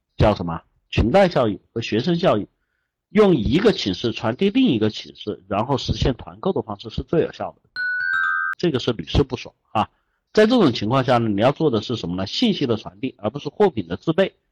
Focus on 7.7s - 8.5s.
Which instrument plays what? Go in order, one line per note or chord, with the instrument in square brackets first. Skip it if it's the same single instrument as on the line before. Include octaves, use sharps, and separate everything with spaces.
[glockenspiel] F#6
G6
E6
D#6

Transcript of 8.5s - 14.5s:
这个是屡试不爽啊！在这种情况下呢，你要做的是什么呢？信息的传递，而不是货品的自备。